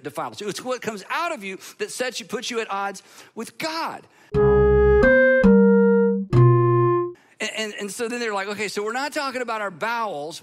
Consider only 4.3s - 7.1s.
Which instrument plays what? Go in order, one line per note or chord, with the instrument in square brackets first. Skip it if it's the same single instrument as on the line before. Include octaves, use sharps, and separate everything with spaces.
[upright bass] C2 C#3 [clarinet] G#4
[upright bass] B3 [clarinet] C5
[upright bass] G3 [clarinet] A#4
[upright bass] B2 B3 [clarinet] F4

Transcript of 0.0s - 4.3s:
defiles you. It's what comes out of you that sets you, puts you at odds with God.